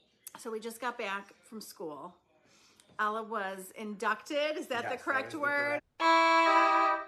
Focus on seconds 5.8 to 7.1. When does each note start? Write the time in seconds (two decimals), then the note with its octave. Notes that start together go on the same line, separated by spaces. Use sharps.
6.01 E4 C#6
6.46 G4 D#5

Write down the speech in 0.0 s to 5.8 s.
so we just got back from school. Ella was inducted. Is that Yes, the that correct the word?